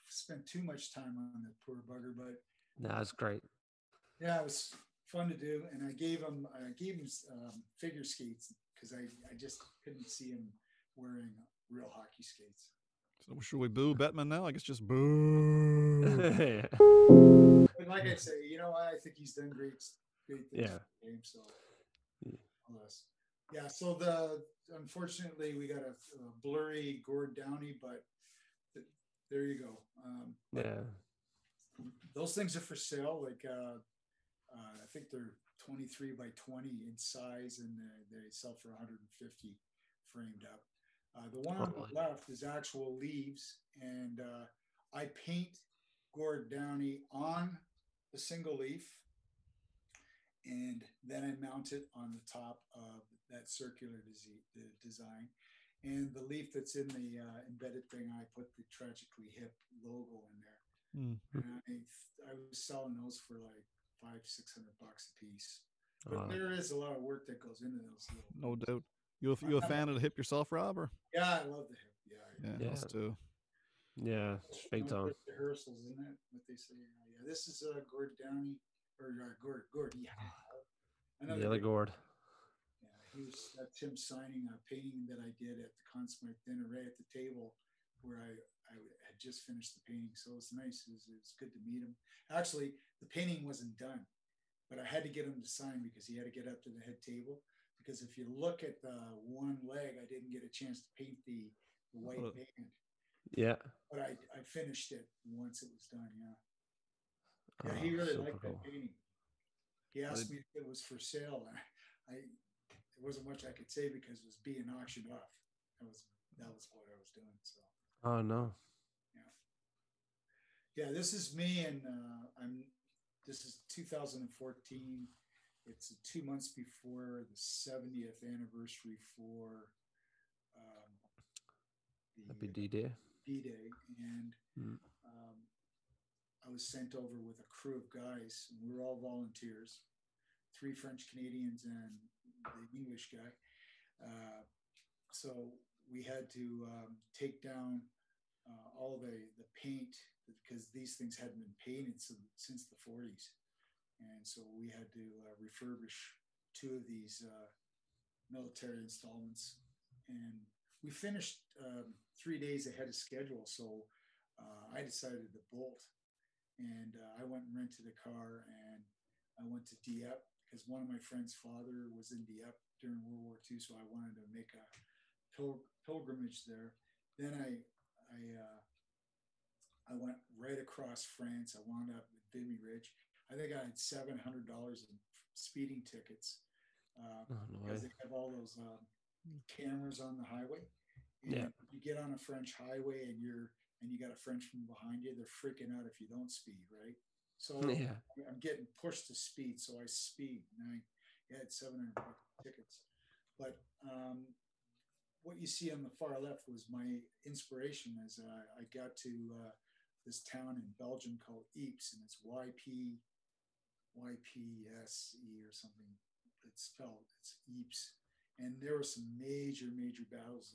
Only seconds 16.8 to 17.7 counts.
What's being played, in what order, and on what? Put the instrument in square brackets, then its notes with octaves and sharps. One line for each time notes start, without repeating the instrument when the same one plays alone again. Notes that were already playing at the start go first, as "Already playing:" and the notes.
Already playing: [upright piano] G#4
C3 F3 C4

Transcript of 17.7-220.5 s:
But like I say, you know, I think he's done great, great things Yeah. for the game. So, Yeah. unless, yeah. So the unfortunately we got a, a blurry Gord Downie, but th- there you go. Um, Yeah. Those things are for sale. Like uh, uh, I think they're 23 by 20 in size, and they, they sell for 150 framed up. Uh, the one on the left is actual leaves, and uh, I paint Gord Downie on a single leaf, and then I mount it on the top of that circular design. And the leaf that's in the uh, embedded thing, I put the Tragically Hip logo in there. Mm. And I, I was selling those for like five, six hundred bucks a piece. But uh, there is a lot of work that goes into those. no doubt. You a, you a fan of the hip yourself, Rob? Or? Yeah, I love the hip. Yeah, yeah, yeah. us too. Yeah, big time. Rehearsals, isn't it? What they say. Yeah, this is uh, Gord Downie or uh, Gord Gord. Yeah, another yeah, Gord. Yeah, he was. That's him signing a painting that I did at the Conn Smythe dinner, right at the table where I I had just finished the painting. So it was nice. It was, it was good to meet him. Actually, the painting wasn't done, but I had to get him to sign because he had to get up to the head table. Because if you look at the one leg, I didn't get a chance to paint the, the white oh. band. Yeah. But I, I finished it once it was done. Yeah. Yeah, he oh, really liked cool. that painting. He asked me if it was for sale. I, I, there wasn't much I could say because it was being auctioned off. That was that was what I was doing. So. Oh no. Yeah. Yeah, this is me, and uh, I'm. This is 2014. It's two months before the 70th anniversary for um, the Happy D Day. D Day, and mm. um, I was sent over with a crew of guys. And we were all volunteers, three French Canadians and the English guy. Uh, so we had to um, take down uh, all the, the paint because these things hadn't been painted since, since the 40s. And so we had to uh, refurbish two of these uh, military installments. And we finished um, three days ahead of schedule. So uh, I decided to bolt. And uh, I went and rented a car and I went to Dieppe because one of my friend's father was in Dieppe during World War II. So I wanted to make a pil- pilgrimage there. Then I I uh, I went right across France. I wound up with Vimy Ridge. I think I had seven hundred dollars in speeding tickets uh, oh, no because they have all those uh, cameras on the highway. And yeah. you get on a French highway and you're and you got a Frenchman behind you. They're freaking out if you don't speed, right? So yeah. I'm getting pushed to speed, so I speed. And I had 700 tickets, but um, what you see on the far left was my inspiration as uh, I got to uh, this town in Belgium called Ypres, and it's Y P Y P S E or something. It's spelled it's Ypres, and there were some major major battles